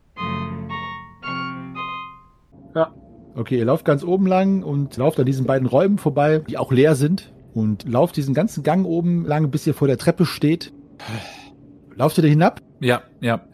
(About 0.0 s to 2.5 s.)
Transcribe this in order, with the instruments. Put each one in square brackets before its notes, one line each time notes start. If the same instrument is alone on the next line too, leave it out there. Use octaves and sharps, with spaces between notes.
[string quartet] F#2 C#3 F3 A3 C6 D#6
A#5 C#6
C3 F3 C4 C#6 F6
C6 D#6